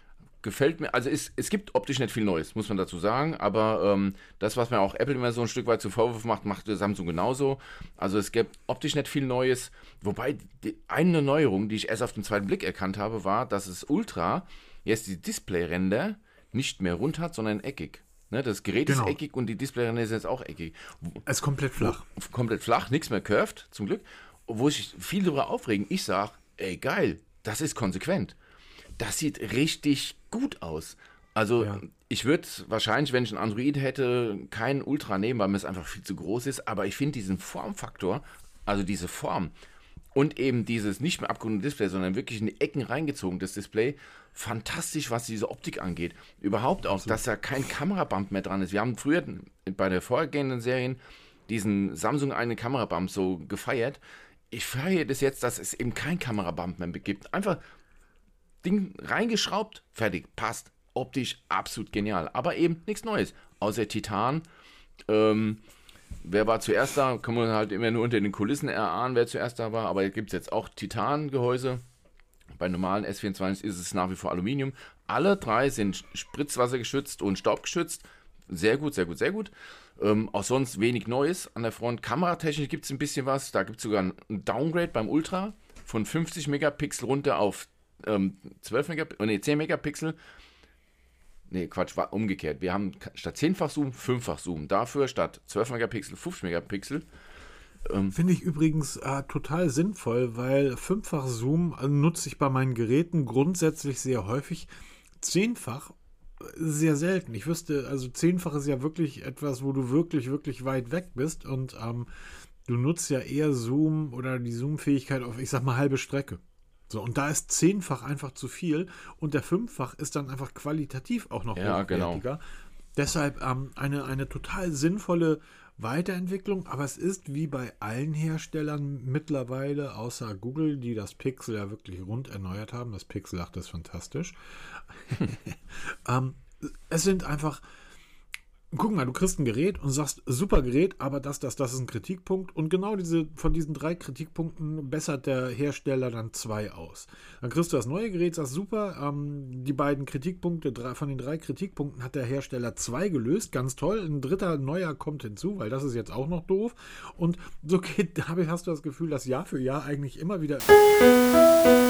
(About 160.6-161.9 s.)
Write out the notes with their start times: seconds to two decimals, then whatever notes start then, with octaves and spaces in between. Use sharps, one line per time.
160.69 G#4
161.01 B3
161.33 E4
161.65 B3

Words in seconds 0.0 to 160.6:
Gefällt mir, also es, es gibt optisch nicht viel Neues, muss man dazu sagen, aber ähm, das, was mir auch Apple immer so ein Stück weit zu Vorwurf macht, macht Samsung genauso. Also es gibt optisch nicht viel Neues, wobei die, eine Neuerung, die ich erst auf den zweiten Blick erkannt habe, war, dass es Ultra jetzt die Displayränder nicht mehr rund hat, sondern eckig. Ne, das Gerät Genau. ist eckig und die Displayränder sind jetzt auch eckig. Es ist komplett flach. komplett flach, nichts mehr curved, zum Glück. Wo sich viel darüber aufregen. Ich sag, ey geil, das ist konsequent. Das sieht richtig gut aus. Also Ja. ich würde wahrscheinlich, wenn ich ein Android hätte, keinen Ultra nehmen, weil mir es einfach viel zu groß ist. Aber ich finde diesen Formfaktor, also diese Form und eben dieses nicht mehr abgerundete Display, sondern wirklich in die Ecken reingezogen, das Display, fantastisch, was diese Optik angeht. Überhaupt auch, dass da kein Kamerabump mehr dran ist. Wir haben früher bei der vorhergehenden Serien diesen Samsung eine Kamerabump so gefeiert. Ich feiere das jetzt, dass es eben kein Kamerabump mehr gibt. Einfach Ding reingeschraubt, fertig, passt. Optisch absolut genial. Aber eben nichts Neues. Außer Titan. Ähm, wer war zuerst da? Kann man halt immer nur unter den Kulissen erahnen, wer zuerst da war. Aber gibt es jetzt auch Titan-Gehäuse. Bei normalen S24 ist es nach wie vor Aluminium. Alle drei sind spritzwassergeschützt und staubgeschützt. Sehr gut, sehr gut, sehr gut. Ähm, auch sonst wenig Neues an der Front. Kameratechnisch gibt es ein bisschen was. Da gibt es sogar ein Downgrade beim Ultra von 50 Megapixel runter auf ähm, 12 Megapixel, nee, 10 Megapixel. Nee, Quatsch, war umgekehrt. Wir haben statt 10-fach Zoom, 5-fach Zoom. Dafür statt 12 Megapixel, 50 Megapixel. Ähm, Finde ich übrigens äh, total sinnvoll, weil fünffach Zoom äh, nutze ich bei meinen Geräten grundsätzlich sehr häufig. Zehnfach äh, sehr selten. Ich wüsste, also zehnfach ist ja wirklich etwas, wo du wirklich, wirklich weit weg bist und ähm, du nutzt ja eher Zoom oder die Zoom-Fähigkeit auf, ich sag mal, halbe Strecke. So, und da ist zehnfach einfach zu viel und der fünffach ist dann einfach qualitativ auch noch ja, genau. Deshalb ähm, eine, eine total sinnvolle Weiterentwicklung, aber es ist wie bei allen Herstellern mittlerweile, außer Google, die das Pixel ja wirklich rund erneuert haben. Das Pixel 8 ist fantastisch. ähm, es sind einfach guck mal, du kriegst ein Gerät und sagst, super Gerät, aber das, das, das ist ein Kritikpunkt. Und genau diese, von diesen drei Kritikpunkten bessert der Hersteller dann zwei aus. Dann kriegst du das neue Gerät, sagst, super, ähm, die beiden Kritikpunkte, drei, von den drei Kritikpunkten hat der Hersteller zwei gelöst, ganz toll. Ein dritter neuer kommt hinzu, weil das ist jetzt auch noch doof. Und so geht, dabei hast du das Gefühl, dass Jahr für Jahr eigentlich immer wieder